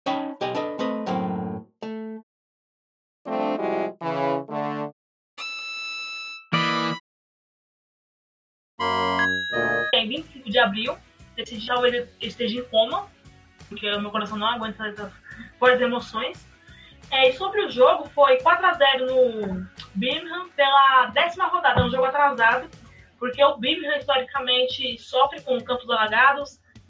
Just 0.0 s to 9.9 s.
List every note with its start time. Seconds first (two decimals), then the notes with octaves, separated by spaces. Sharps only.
0.06 C#4 D#4 C#5 G5 A5 B5
0.41 B1 G4 D#5 G#5
0.55 D4 A4 B4 D#5
0.79 A3 C4 B4 D#5
1.06 F#2 A2 F#3 A#3 C4
1.82 A3
3.26 F3 G3 A3 C4 D4
3.58 C3 F3 G3 G#3 E4 F#4
4.02 C#3 E3
4.49 D3 A3
5.38 E6
6.53 E3 A#3 D5 D#5 B5
8.80 F#2 A#3 B5 C6
9.19 G#6
9.53 D2 A#2 D#5